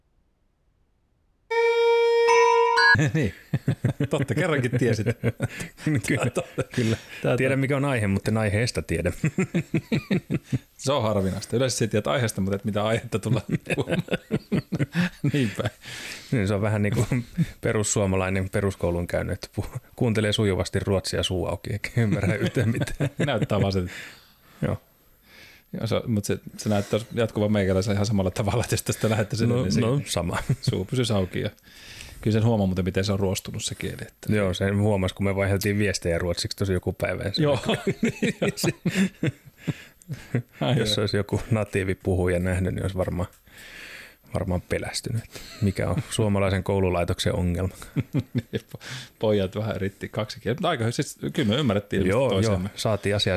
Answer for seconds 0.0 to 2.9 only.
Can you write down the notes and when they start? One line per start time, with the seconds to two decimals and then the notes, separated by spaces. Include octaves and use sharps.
1.52 A#4
2.28 A#5 B5 C#7
2.77 C6 F#6 G#6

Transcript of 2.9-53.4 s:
niin, totta kerrankin tiesit. kyllä. kyllä. Tää- Tiedän, mikä on aihe, mutta en aiheesta tiedä. Se on harvinaista. Yleensä sä tiedät aiheesta, mutta et mitä aihetta tulla. Niinpä. Niin se on vähän niin kuin perussuomalainen peruskoulun käynyt, että kuuntelee sujuvasti ruotsia suu auki, eikä ymmärrä yhtään mitään. Näyttää vaan se, Joo. Mutta se, se näyttää jatkuvan meikäläisen ihan samalla tavalla, että jos tästä lähdette sinne, No, niin se, no sama. suu pysyisi auki. Ja kyllä sen huomaa muuten, miten se on ruostunut se kieli. Että. Joo, sen huomasi, kun me vaihdeltiin viestejä ruotsiksi tosi joku päivä. Joo. Ai, Jos olisi joku natiivi puhuja nähnyt, niin olisi varmaan, varmaan pelästynyt. että Mikä on suomalaisen koululaitoksen ongelma? Pojat vähän yritti kaksi kieltä, mutta aika siis, kyllä me ymmärrettiin joo, joo, saatiin asiaa